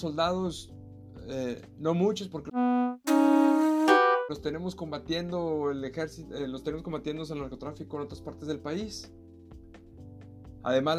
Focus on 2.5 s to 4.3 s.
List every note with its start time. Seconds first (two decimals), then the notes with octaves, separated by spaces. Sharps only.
2.54 B3
3.07 C#4 D#4
3.88 F#4 G4 B4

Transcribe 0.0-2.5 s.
soldados eh, no muchos porque